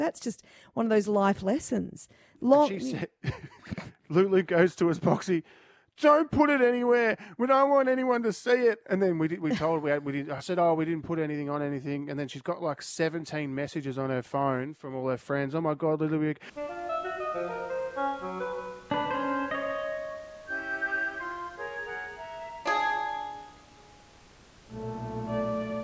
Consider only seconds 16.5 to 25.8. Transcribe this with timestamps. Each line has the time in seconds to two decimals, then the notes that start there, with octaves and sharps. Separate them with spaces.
16.57 D4
16.68 F4
16.89 E5
17.04 F#4
17.20 D#5
17.34 F3
17.49 A#4
17.70 C5
17.96 C#4
18.22 F#3
18.40 B4
18.91 D4 B4
19.11 C#4 C5
19.51 C#5 D#5
20.48 C#4 E4 G4 G6
21.19 F4 C6
21.56 G#4 A#4 C#5
21.85 G#4 A#4 F#5
22.15 E5 A#5
22.65 D4 G#4
24.67 B1 A#2 A3
25.28 D5